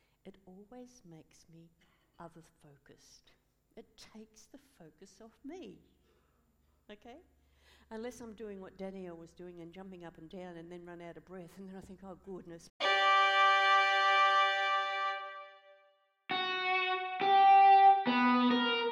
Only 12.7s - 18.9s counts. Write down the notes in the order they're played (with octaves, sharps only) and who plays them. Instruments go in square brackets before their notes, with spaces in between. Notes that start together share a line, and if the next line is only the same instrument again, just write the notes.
[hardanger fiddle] G4 D5
[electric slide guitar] F#4
G4
B3
A#4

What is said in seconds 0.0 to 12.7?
it always makes me other focused. It takes the focus off me. Okay? Unless I'm doing what Danielle was doing and jumping up and down and then run out of breath, and then I think, oh, goodness